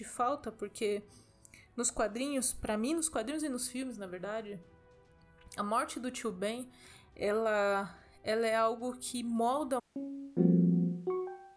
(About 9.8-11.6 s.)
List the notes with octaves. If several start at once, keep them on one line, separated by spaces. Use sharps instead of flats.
C#4
F3 G3 A3 A#3 C4 F#4
F#4 C#6
G5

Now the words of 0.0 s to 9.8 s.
falta, porque nos quadrinhos, para mim, nos quadrinhos e nos filmes, na verdade, a morte do tio Ben, ela ela é algo que molda